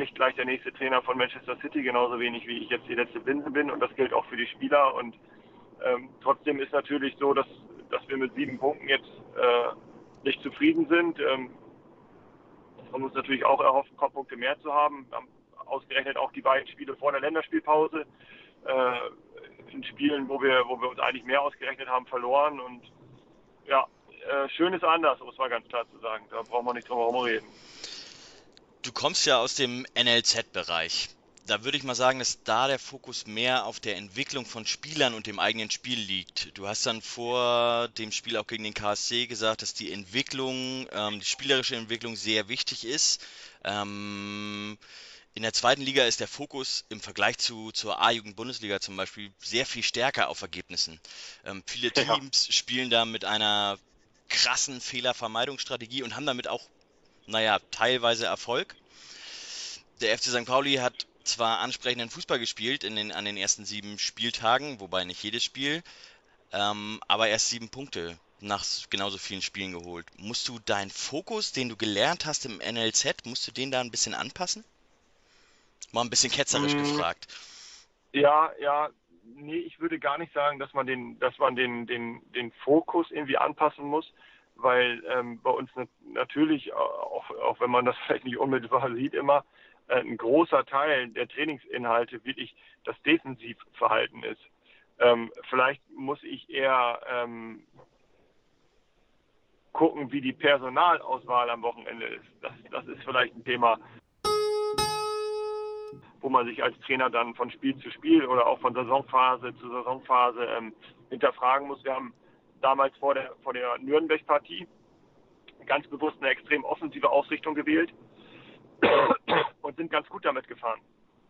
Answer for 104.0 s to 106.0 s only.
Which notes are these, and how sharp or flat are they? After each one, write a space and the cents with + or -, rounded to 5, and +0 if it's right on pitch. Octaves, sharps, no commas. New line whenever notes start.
G#4 +25
G#4 +40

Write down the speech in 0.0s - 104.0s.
nicht gleich der nächste Trainer von Manchester City, genauso wenig wie ich jetzt die letzte Binse bin. Und das gilt auch für die Spieler. Und ähm, trotzdem ist natürlich so, dass, dass wir mit sieben Punkten jetzt äh, nicht zufrieden sind. Ähm, man muss natürlich auch erhoffen, Kopfpunkte mehr zu haben. Wir haben ausgerechnet auch die beiden Spiele vor der Länderspielpause äh, in Spielen, wo wir, wo wir uns eigentlich mehr ausgerechnet haben, verloren. Und ja, äh, schön ist anders, um es mal ganz klar zu sagen. Da brauchen wir nicht drum herum reden. Du kommst ja aus dem NLZ-Bereich. Da würde ich mal sagen, dass da der Fokus mehr auf der Entwicklung von Spielern und dem eigenen Spiel liegt. Du hast dann vor dem Spiel auch gegen den KSC gesagt, dass die Entwicklung, ähm, die spielerische Entwicklung sehr wichtig ist. Ähm, in der zweiten Liga ist der Fokus im Vergleich zu, zur A-Jugend-Bundesliga zum Beispiel sehr viel stärker auf Ergebnissen. Ähm, viele Teams ja. spielen da mit einer krassen Fehlervermeidungsstrategie und haben damit auch, naja, teilweise Erfolg. Der FC St. Pauli hat zwar ansprechenden Fußball gespielt in den, an den ersten sieben Spieltagen, wobei nicht jedes Spiel, ähm, aber erst sieben Punkte nach genauso vielen Spielen geholt. Musst du deinen Fokus, den du gelernt hast im NLZ, musst du den da ein bisschen anpassen? Mal ein bisschen ketzerisch hm. gefragt. Ja, ja, nee, ich würde gar nicht sagen, dass man den, dass man den, den, den Fokus irgendwie anpassen muss, weil ähm, bei uns natürlich, auch, auch wenn man das vielleicht nicht unmittelbar sieht, immer äh, ein großer Teil der Trainingsinhalte wirklich das Defensivverhalten ist. Ähm, vielleicht muss ich eher ähm, gucken, wie die Personalauswahl am Wochenende ist. Das, das ist vielleicht ein Thema,